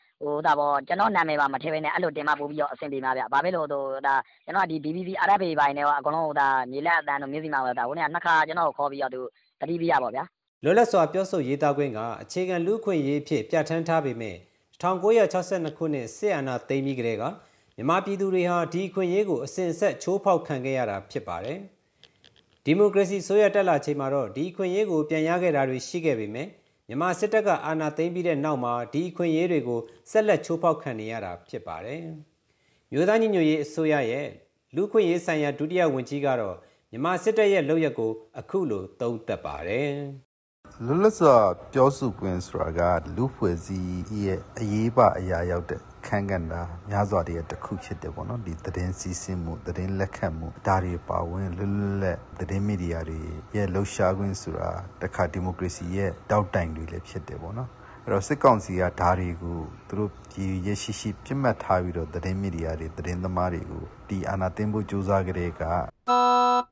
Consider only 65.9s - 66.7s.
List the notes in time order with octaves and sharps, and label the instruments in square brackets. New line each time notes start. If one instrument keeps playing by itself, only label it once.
[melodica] B3 E6